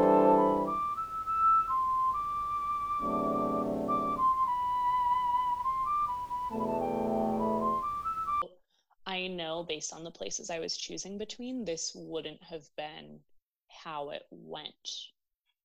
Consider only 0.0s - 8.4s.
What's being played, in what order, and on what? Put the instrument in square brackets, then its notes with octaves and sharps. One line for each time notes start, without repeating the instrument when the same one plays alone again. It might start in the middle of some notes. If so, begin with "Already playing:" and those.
Already playing: [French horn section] E3 G3 D4 A4 C5
[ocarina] A5
B5
D6
E6
E6
C6
D6
[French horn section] E2 C3 F#3 A3 D4
[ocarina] D6
C6
C6
B5
B5
C6
D6
B5
B5
[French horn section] E2 B2 A3 [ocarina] A5
[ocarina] B5
A5
G5
G5
B5
C6
D6
E6
D6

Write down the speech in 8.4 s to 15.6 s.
I know based on the places I was choosing between, this wouldn't have been how it went